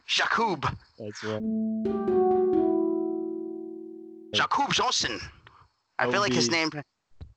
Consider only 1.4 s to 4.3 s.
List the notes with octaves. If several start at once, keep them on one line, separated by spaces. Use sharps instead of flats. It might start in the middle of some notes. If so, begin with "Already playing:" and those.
Already playing: A3
G4
F#4
F#4
E4